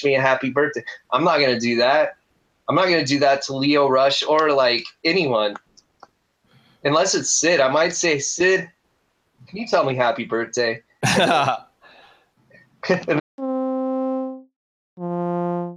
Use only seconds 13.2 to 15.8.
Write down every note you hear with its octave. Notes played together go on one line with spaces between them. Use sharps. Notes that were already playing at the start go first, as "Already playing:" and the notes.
C4
F3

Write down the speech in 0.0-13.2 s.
me a happy birthday. I'm not gonna do that. I'm not gonna do that to Lio Rush or like anyone unless it's Sid, I might say, Sid, can you tell me happy birthday? and